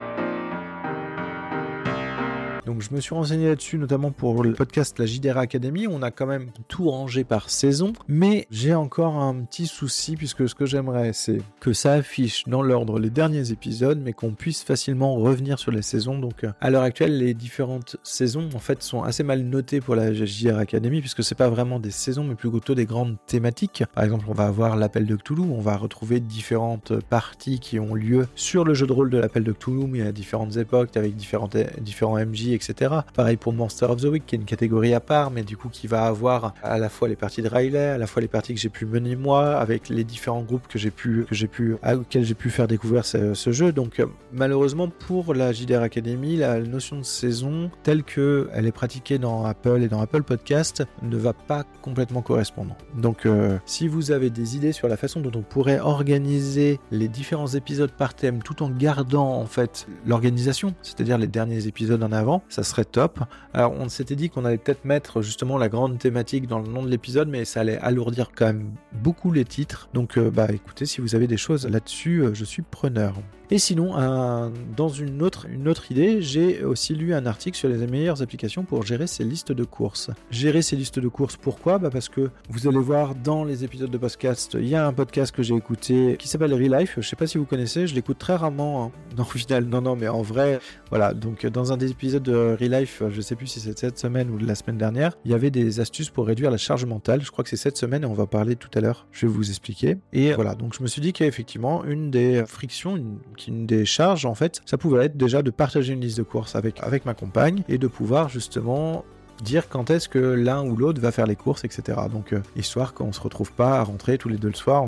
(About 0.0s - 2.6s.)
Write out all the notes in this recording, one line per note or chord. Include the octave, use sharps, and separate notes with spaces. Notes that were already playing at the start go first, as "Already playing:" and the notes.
Already playing: A#1 A#2 F3 C4 D#4
A#2 F3 C4 D#4
F2
C3 D#3
F2
C3 D#3
C2
C3 G3 A#3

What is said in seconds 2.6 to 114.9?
Donc je me suis renseigné là-dessus, notamment pour le podcast La JDR Academy. On a quand même tout rangé par saison, mais j'ai encore un petit souci puisque ce que j'aimerais, c'est que ça affiche dans l'ordre les derniers épisodes, mais qu'on puisse facilement revenir sur les saisons. Donc à l'heure actuelle, les différentes saisons, fait sont assez mal notés pour la JR Academy puisque c'est pas vraiment des saisons mais plutôt des grandes thématiques. Par exemple, on va avoir l'appel de Cthulhu, on va retrouver différentes parties qui ont lieu sur le jeu de rôle de l'appel de Cthulhu mais à différentes époques avec différents MJ, etc. Pareil pour Monster of the Week qui est une catégorie à part mais du coup qui va avoir à la fois les parties de Riley, à la fois les parties que j'ai pu mener moi avec les différents groupes que j'ai pu, que j'ai pu, auxquels j'ai pu faire découvrir ce, ce jeu. Donc malheureusement pour la JDR Academy, la notion de saison telle que elle est pratiquée dans Apple et dans Apple Podcast ne va pas complètement correspondre. Donc euh, si vous avez des idées sur la façon dont on pourrait organiser les différents épisodes par thème tout en gardant en fait l'organisation, c'est-à-dire les derniers épisodes en avant, ça serait top. Alors on s'était dit qu'on allait peut-être mettre justement la grande thématique dans le nom de l'épisode, mais ça allait alourdir quand même beaucoup les titres. Donc euh, bah écoutez, si vous avez des choses là-dessus, euh, je suis preneur. Et sinon, dans une autre, une autre idée, j'ai aussi lu un article sur les meilleures applications application pour gérer ses listes de courses. Gérer ses listes de courses, pourquoi? Bah Parce que vous allez voir dans les épisodes de podcast, il y a un podcast que j'ai écouté qui s'appelle Relife. Je sais pas si vous connaissez, je l'écoute très rarement. Hein. Non, au final, non, non, mais en vrai, voilà. Donc, dans un des épisodes de Relife, je sais plus si c'est cette semaine ou la semaine dernière, il y avait des astuces pour réduire la charge mentale. Je crois que c'est cette semaine et on va parler tout à l'heure. Je vais vous expliquer. Et voilà, donc je me suis dit qu'effectivement, une des frictions, une des charges, en fait, ça pouvait être déjà de partager une liste de courses avec, avec ma compagne et de pouvoir justement dire quand est-ce que l'un ou l'autre va faire les courses, etc. Donc, euh, histoire qu'on se retrouve pas à rentrer tous les deux le soir en